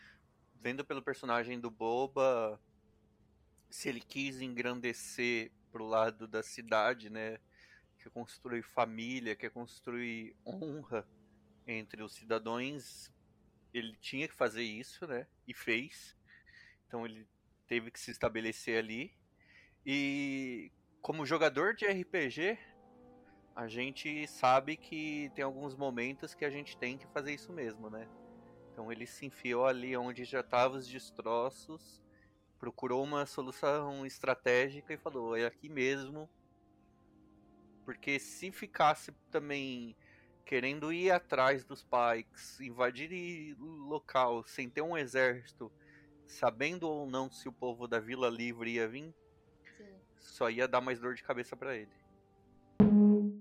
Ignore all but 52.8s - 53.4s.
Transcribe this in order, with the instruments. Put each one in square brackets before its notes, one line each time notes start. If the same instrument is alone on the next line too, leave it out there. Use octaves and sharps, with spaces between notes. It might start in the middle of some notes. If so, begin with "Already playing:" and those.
Already playing: [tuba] G#3